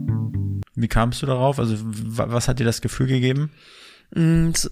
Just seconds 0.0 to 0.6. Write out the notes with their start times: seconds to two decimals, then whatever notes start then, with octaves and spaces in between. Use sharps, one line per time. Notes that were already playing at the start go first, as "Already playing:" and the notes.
Already playing: D3 F3 A#3 C#4
0.08 A2
0.34 G2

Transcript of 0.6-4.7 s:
Wie kamst du darauf? Also, wa- was hat dir das Gefühl gegeben? Mm,